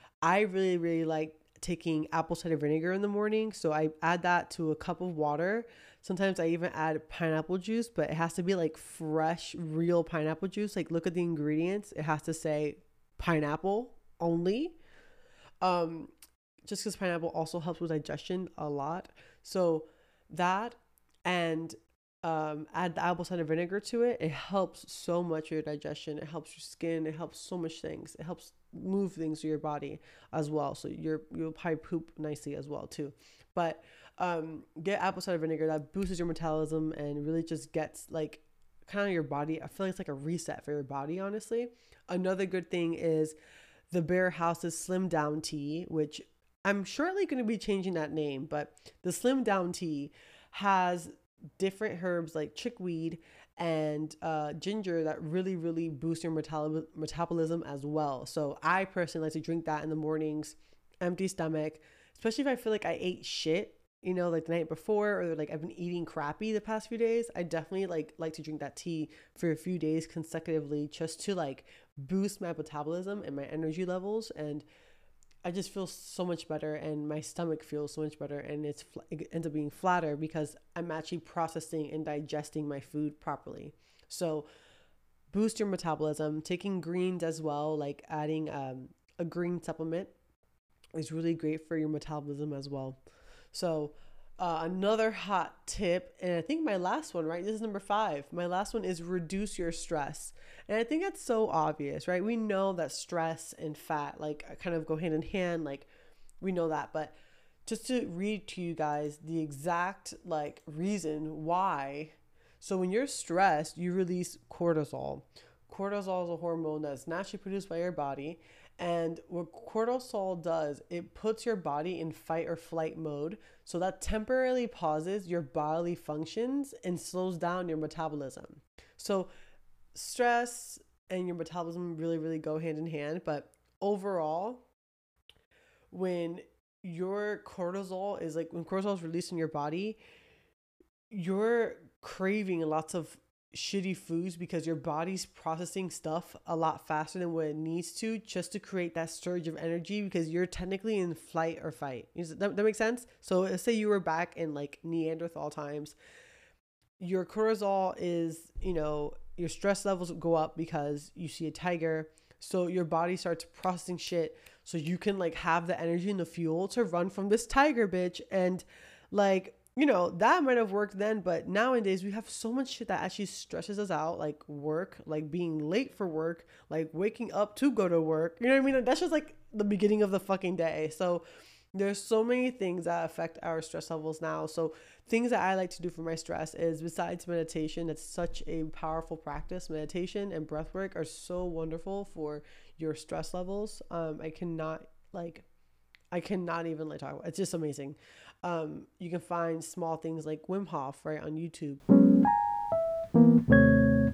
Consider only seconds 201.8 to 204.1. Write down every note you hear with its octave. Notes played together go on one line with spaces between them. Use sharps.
F#3 G#3 B3 C#4
G#5 A#5
E5
E3 A#3 B3
D#2 C3 A3 C4 C#5 G#6